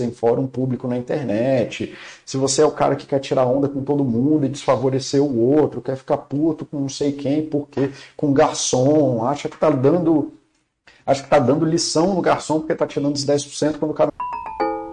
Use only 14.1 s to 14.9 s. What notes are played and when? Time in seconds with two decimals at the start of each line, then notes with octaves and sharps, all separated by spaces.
14.20 B5
14.33 A#5
14.46 A5
14.60 E4 A4 C5 G#5